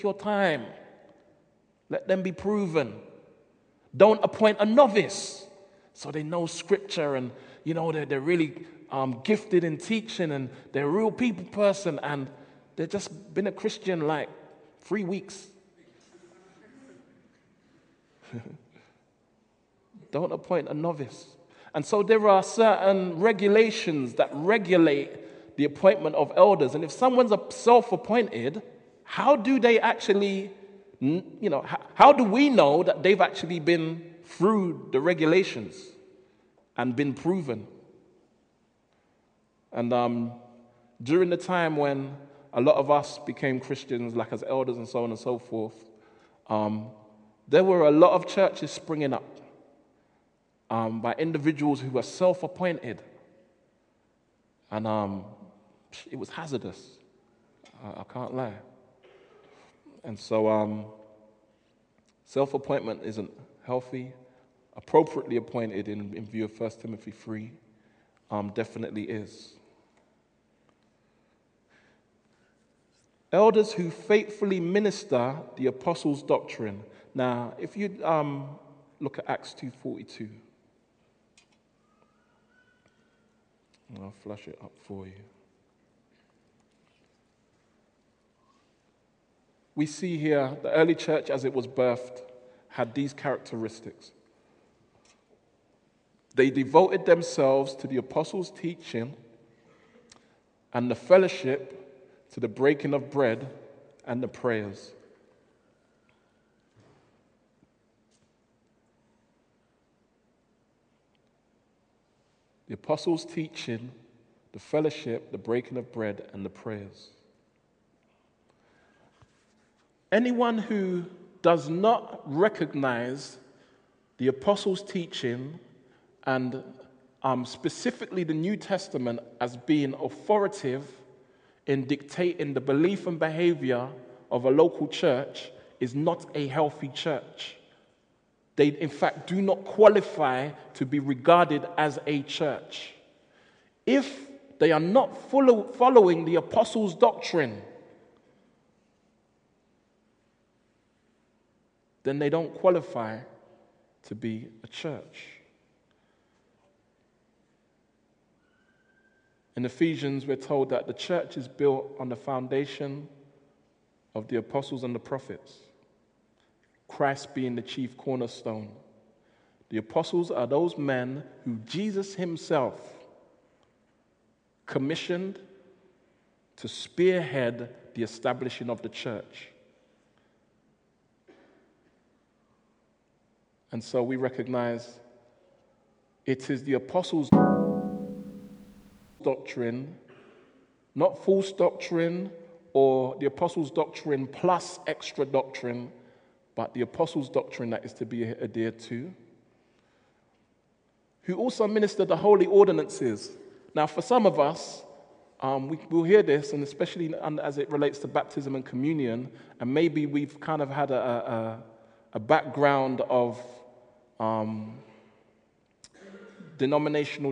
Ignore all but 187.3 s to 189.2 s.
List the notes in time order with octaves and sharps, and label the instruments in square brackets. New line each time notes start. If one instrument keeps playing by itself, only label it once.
[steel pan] E3 G3 G#3 B3 C#4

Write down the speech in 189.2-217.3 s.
doctrine, not false doctrine or the apostles' doctrine plus extra doctrine but the apostles' doctrine that is to be adhered to, who also ministered the holy ordinances. Now, for some of us, um, we, will hear this, and especially as it relates to baptism and communion, and maybe we've kind of had a, a, a background of um, denominational